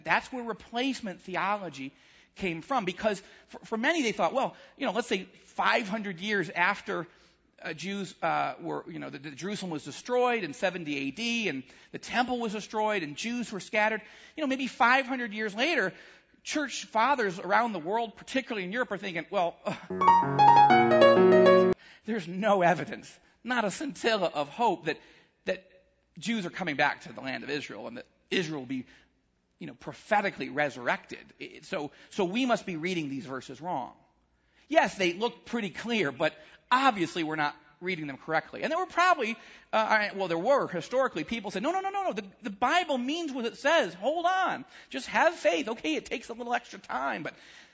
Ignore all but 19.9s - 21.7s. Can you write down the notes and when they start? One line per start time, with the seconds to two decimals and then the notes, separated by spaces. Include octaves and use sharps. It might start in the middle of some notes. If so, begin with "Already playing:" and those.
Already playing: F#2
20.01 C#6
20.08 A#5
20.22 C#3
20.39 G#5
20.48 A#5
20.56 G#5
20.70 A#2 F#5
20.91 D#5
21.01 C#5
21.16 F#3
21.32 D#5
21.46 C#5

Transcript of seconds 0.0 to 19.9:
That's where replacement theology came from because for, for many they thought, well, you know, let's say 500 years after uh, Jews uh, were, you know, the, the Jerusalem was destroyed in 70 AD and the temple was destroyed and Jews were scattered. You know, maybe 500 years later, church fathers around the world, particularly in Europe, are thinking, well,